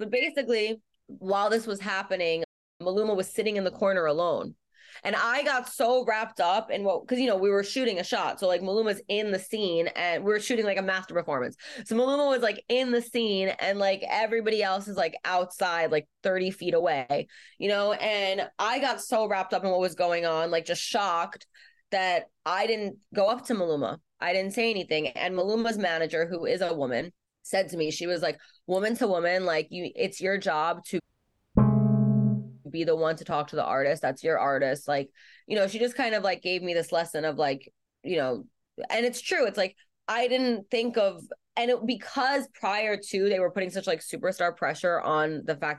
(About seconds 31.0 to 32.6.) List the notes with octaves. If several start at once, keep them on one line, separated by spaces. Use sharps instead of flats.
C3 G#3 A3